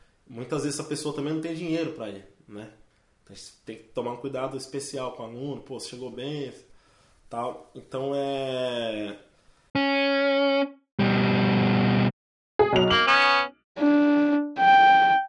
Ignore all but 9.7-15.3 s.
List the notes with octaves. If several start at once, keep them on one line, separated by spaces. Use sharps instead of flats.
C#4
B2 G3
G#4
B1 F#3 F7
A#3 F#7
B3 C#4
D4
G5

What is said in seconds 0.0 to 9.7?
Muitas vezes essa pessoa também não tem dinheiro para ir, né? Então, tem que tomar um cuidado especial com o aluno, pô, chegou bem, tal. Então é